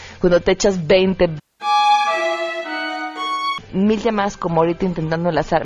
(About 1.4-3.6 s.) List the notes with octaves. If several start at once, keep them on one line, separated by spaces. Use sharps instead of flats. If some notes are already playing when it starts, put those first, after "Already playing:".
G#5 D6
F4 E5
D#4 F#5
C#6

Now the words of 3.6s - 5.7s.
mil llamadas como ahorita intentando enlazar.